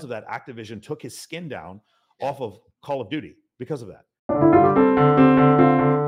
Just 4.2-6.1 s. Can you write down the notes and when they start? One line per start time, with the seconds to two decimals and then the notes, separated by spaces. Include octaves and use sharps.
4.29 D4
4.35 D3
4.41 E4
4.53 G3 F4
4.64 G4
4.76 C4 A4
4.97 D3
5.17 C4 G4
5.37 D3
5.59 C4 F4
5.79 D3